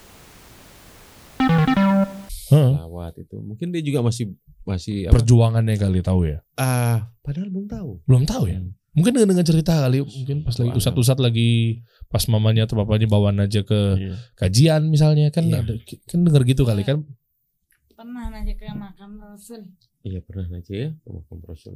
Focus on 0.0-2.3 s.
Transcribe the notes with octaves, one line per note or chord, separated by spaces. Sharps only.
C4
E3
D#3
C4
G3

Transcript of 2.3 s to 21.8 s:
Heeh. lawat itu, mungkin dia juga masih masih apa? Perjuangannya kali tahu ya? Ah, padahal belum tahu. Belum tahu ya? Hmm. Mungkin dengan, dengan cerita kali, mungkin pas lagi usat-usat lagi pas mamanya atau bapaknya bawa Najwa ke Iya. kajian misalnya kan Iya. ada kan dengar gitu kali kan? Pernah aja ke makam Rasul. Iya pernah aja ya ke makam Rasul.